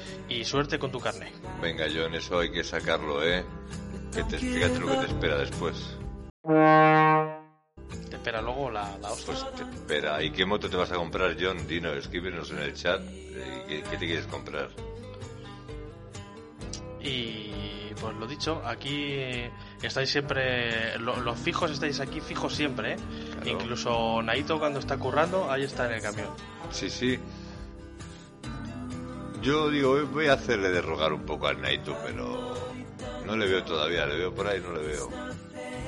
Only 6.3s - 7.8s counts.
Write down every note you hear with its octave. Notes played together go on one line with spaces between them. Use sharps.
D#3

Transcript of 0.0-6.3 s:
y suerte con tu carne. Venga, John, eso hay que sacarlo, ¿eh? Que te, fíjate lo que te espera después.